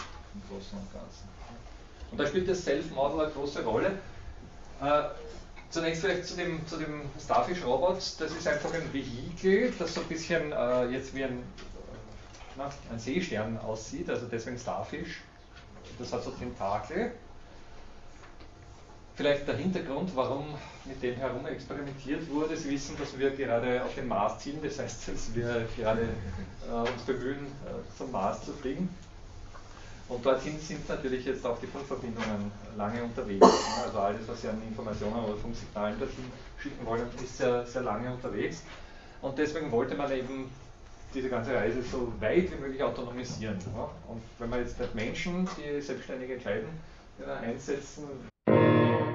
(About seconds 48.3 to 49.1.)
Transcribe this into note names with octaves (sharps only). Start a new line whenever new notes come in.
G#1 A#2 D#3